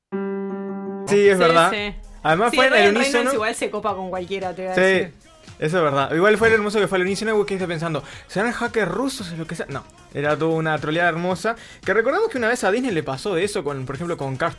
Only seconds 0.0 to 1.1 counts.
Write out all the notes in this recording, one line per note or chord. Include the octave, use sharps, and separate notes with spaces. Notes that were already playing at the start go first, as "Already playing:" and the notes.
G3
G3
G3
G3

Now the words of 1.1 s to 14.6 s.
Sí, es Sí, verdad. sí. Además Sí, fue en Ryan el Reynolds unísono. igual se copa con cualquiera, te voy a Sí, decir. Eso es verdad. Igual fue el hermoso que fue al unísono que esté pensando, ¿serán hackers rusos o lo que sea? No, era toda una troleada hermosa. Que recordamos que una vez a Disney le pasó eso, con, por ejemplo, con Cars